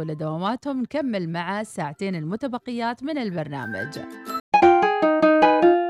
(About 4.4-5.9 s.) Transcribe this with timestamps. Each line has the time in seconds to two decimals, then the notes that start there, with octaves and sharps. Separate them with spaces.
4.54 G#5
4.62 F4 G5
4.82 G#4
5.02 D#4
5.22 D#4
5.42 B4 G#5
5.62 F4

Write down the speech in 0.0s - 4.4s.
لدواماتهم نكمل مع الساعتين المتبقيات من البرنامج.